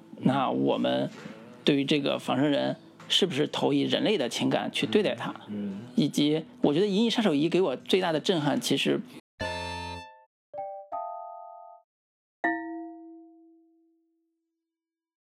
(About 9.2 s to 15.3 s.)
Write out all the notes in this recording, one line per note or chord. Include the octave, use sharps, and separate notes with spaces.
F2 C5 D5 D#5 A5 A#5
D5 G5
E5 F5 G5 A5 D#6
E4 F5